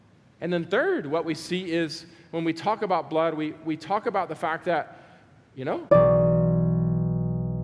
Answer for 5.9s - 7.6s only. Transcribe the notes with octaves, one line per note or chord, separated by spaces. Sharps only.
B1 B2 E3 D5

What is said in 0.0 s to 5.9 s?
And then, third, what we see is when we talk about blood, we, we talk about the fact that, you know,